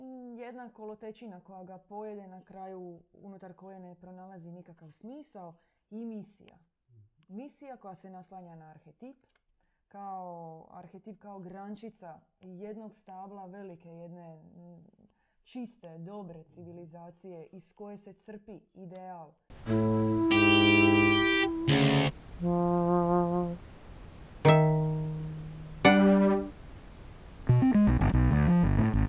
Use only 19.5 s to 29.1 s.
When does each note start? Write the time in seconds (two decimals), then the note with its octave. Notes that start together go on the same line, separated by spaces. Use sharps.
19.68 A2 E4
20.31 G#2 G4
21.68 D2 C#3
22.39 F3
24.45 D#3 E5
25.85 G3 D4 F#5
27.49 B2
27.62 C4
27.74 G#3
27.87 B1
28.01 G1
28.13 B1
28.31 D2
28.48 F3
28.63 G1
28.78 A2
28.94 G#1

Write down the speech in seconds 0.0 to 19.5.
jedna kolotečina koja ga pojede na kraju, unutar koje ne pronalazi nikakav smisao i misija. Misija koja se naslanja na arhetip, kao arhetip, kao grančica jednog stabla velike jedne čiste, dobre civilizacije iz koje se crpi ideal